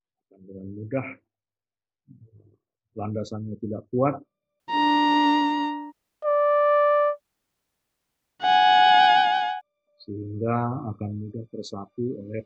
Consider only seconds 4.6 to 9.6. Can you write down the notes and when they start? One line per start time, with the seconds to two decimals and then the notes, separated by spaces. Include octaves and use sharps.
4.71 D4 A#5
6.25 D5
8.42 F#5 G#5